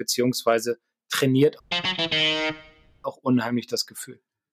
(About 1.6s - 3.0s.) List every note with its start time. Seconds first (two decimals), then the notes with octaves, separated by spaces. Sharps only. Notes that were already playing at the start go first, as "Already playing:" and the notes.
1.72 F3
1.85 F#3
1.99 E3
2.12 D#3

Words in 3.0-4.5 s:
auch unheimlich das Gefühl.